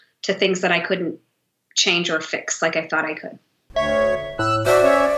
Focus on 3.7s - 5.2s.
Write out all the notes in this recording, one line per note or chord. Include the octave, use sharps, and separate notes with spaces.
D2 C#5 E5
A2 E6 F#6
F#4 C5 D5 E5
C#4 C#5 E5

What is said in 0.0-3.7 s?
to things that I couldn't change or fix like I thought I could.